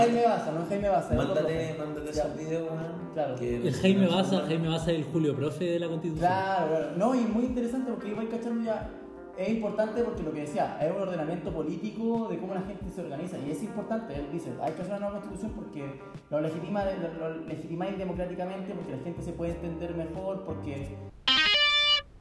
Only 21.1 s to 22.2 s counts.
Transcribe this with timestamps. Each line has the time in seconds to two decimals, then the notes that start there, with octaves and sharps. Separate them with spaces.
21.28 C4
21.37 D#4
21.46 G#4
21.54 D5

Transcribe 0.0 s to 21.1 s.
Jaime Baza, no es Jaime Baza. es otro Mándate, profe. mándate Ya. esos videos, weón. Claro. que- El Jaime Baza, Jaime Baza es el Julio Profe de la constitución. Claro, claro. no, y muy interesante porque iba cachando ya. Es importante porque lo que decía, es un ordenamiento político de cómo la gente se organiza. Y es importante, él dice, hay que hacer una nueva constitución porque lo legitima, lo legitimáis democráticamente, porque la gente se puede entender mejor, porque,